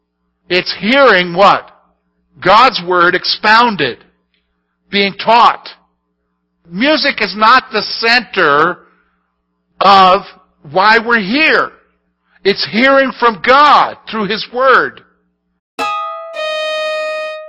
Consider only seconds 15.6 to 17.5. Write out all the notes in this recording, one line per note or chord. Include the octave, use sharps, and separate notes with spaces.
E5 G#5 D#6
D#5